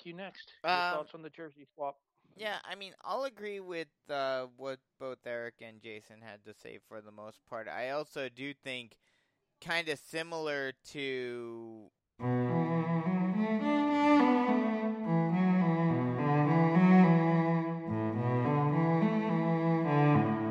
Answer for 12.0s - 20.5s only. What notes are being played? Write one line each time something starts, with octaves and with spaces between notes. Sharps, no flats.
B2
E3
F#3
A3
D4
D4
B3
A3
E3
F#3
E3
B2
D3
E3
F#3
E3
A2
B2
D3
E3
A3
E3
D3
A2